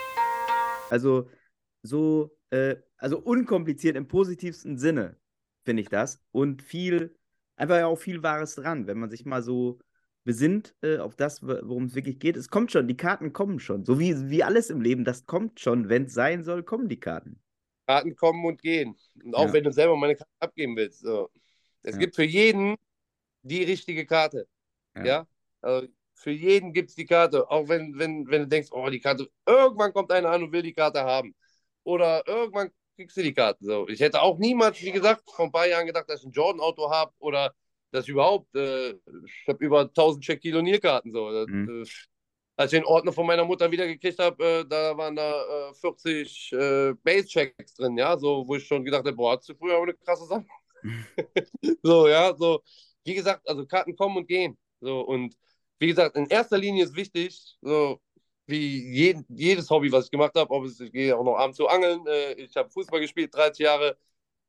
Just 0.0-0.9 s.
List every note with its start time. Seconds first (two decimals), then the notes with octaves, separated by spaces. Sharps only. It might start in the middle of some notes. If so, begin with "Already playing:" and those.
Already playing: C5
0.17 A#3
0.48 A#3